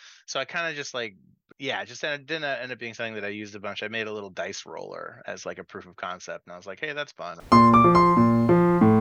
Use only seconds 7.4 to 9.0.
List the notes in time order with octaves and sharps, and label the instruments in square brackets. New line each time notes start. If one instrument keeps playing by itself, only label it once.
[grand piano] A#2 C6
D6
F3
C6
A#2
F3
A2